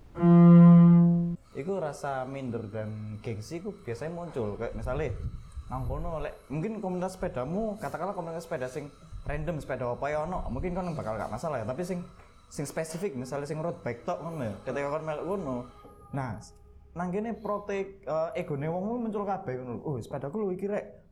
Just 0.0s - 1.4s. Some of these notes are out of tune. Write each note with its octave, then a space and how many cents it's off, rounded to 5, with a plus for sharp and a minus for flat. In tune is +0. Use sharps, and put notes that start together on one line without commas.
F3 -30